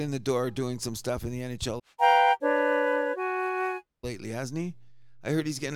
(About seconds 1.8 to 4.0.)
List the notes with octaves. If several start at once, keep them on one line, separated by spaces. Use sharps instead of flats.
B4 F5 G5 A#5
D4 B4 C#5
F#4 G#5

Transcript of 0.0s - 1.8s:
in the door doing some stuff in the NHL